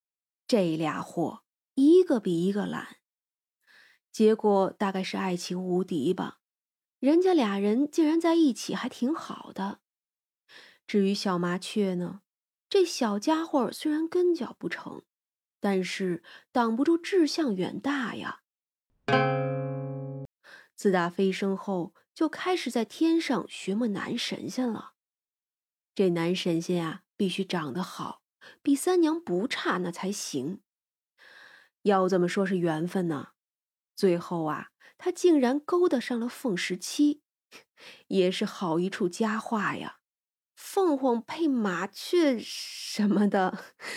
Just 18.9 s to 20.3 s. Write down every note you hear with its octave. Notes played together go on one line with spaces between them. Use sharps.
C#3 C4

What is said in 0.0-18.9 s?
这俩货一个比一个懒，结果大概是爱情无敌吧。人家俩人竟然在一起，还挺好的。至于小麻雀呢，这小家伙虽然跟脚不成，但是挡不住志向远大呀。